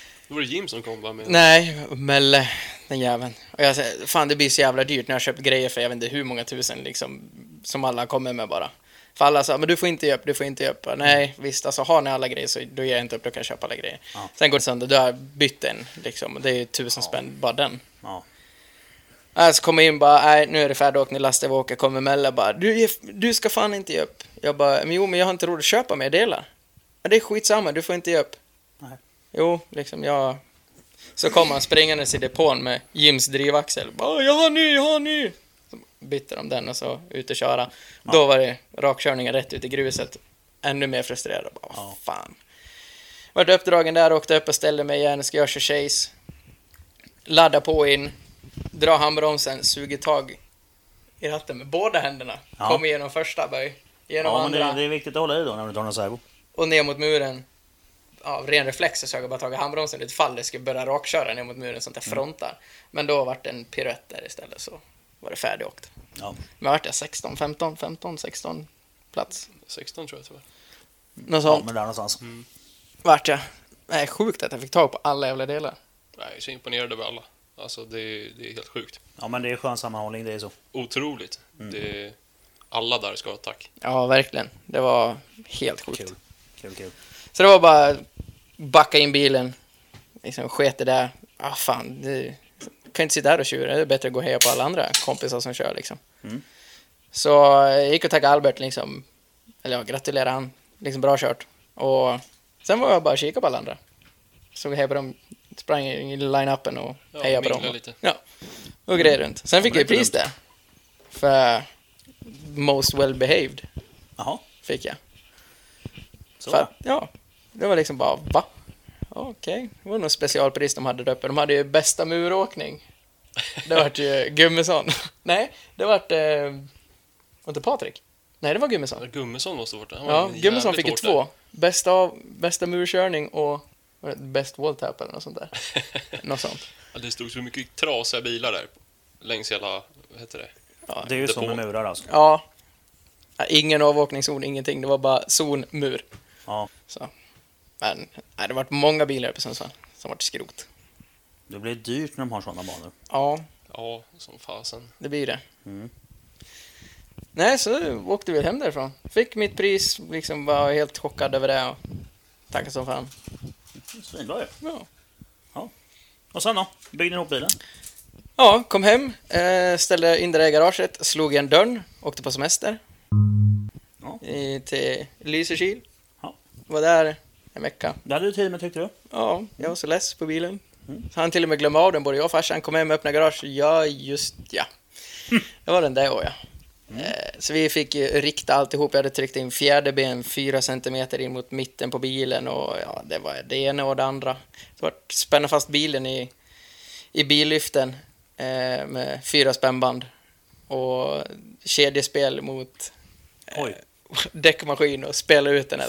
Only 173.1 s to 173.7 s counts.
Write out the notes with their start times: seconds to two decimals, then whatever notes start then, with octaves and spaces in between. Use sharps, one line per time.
173.12 G#2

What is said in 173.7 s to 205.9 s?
Ja. i, till Lysekil. Ja. Var där en vecka. Det hade du tid med tyckte du? Ja, jag var så less på bilen. Mm. Han till och med glömde av den, både jag och farsan. Kom hem, öppnade garage. Ja, just ja. Det var den där och ja. Mm. Eh, Så vi fick rikta alltihop. Jag hade tryckt in fjärde ben fyra centimeter in mot mitten på bilen och ja, det var det ena och det andra. Så vart spänna fast bilen i, i billyften eh, med fyra spännband och kedjespel mot Oj. däckmaskin och spela ut den här.